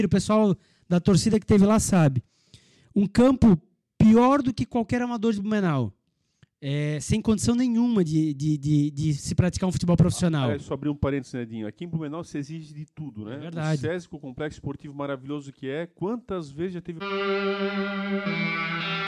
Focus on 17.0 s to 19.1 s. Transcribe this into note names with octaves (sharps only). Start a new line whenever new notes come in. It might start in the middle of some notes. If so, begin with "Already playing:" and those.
Already playing: G3
E3
G3